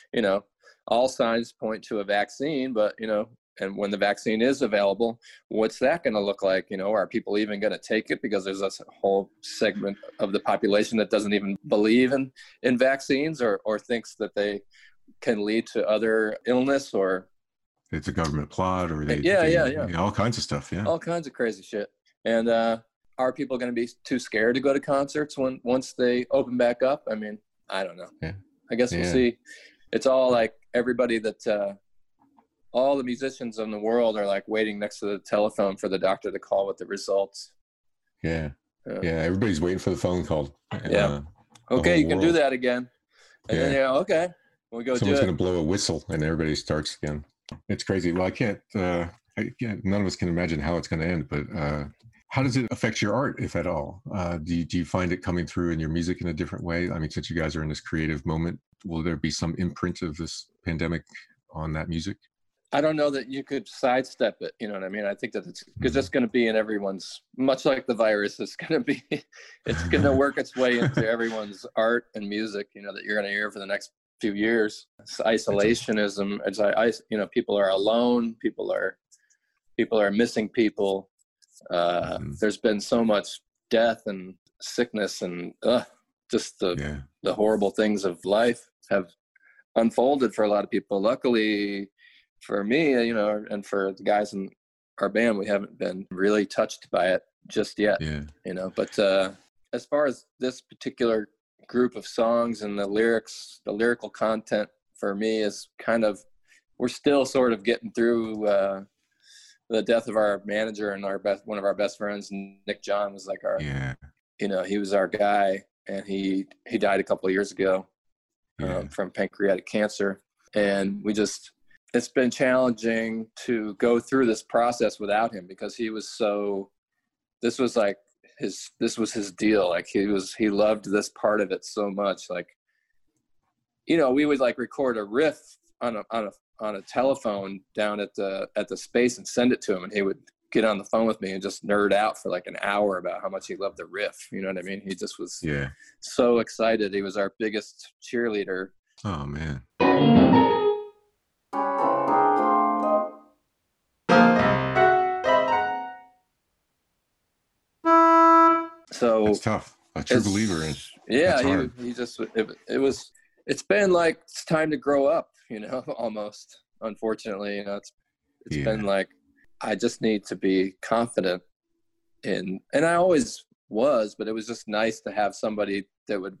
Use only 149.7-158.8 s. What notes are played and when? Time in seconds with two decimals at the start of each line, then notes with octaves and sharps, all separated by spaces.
149.81 C#4 F#4 B4
149.97 D3 A#3
150.15 F2 A2 G3 A3 C4 D4
150.33 G#4 A#4 A5 A#5
150.50 G#4
151.53 G3 C#4 F#5 G#5
151.78 C#3 E3 C4 A4
152.08 D4 G#4 A#4 G5
152.36 A3 F4 C5
152.79 C5 D#5
154.09 F3 A#3 C5 F5 D#6 F6
154.36 C2 D#5
154.75 F#4 E5 F#5
155.24 C5 D#5 E5 B5
155.48 F#5 A#5
157.85 E4